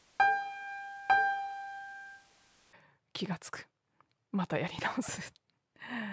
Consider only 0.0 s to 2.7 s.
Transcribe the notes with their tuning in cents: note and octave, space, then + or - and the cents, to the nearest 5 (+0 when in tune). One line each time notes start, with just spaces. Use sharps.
G5 +25
G5 +15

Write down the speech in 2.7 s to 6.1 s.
気がつく。またやり直す。